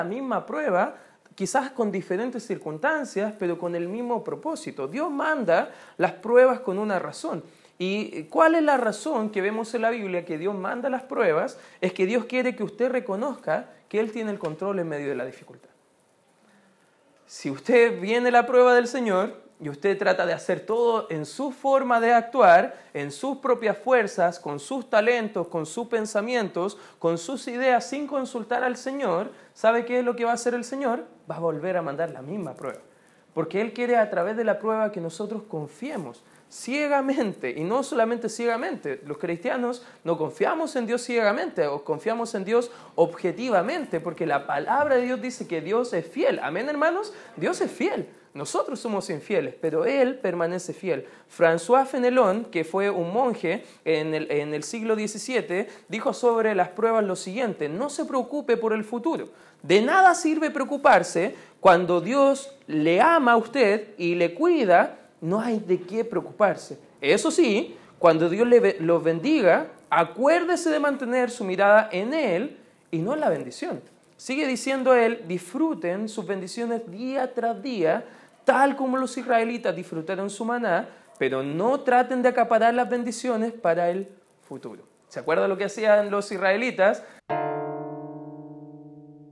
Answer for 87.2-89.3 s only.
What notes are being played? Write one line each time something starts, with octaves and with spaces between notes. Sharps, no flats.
D3 D#3 F4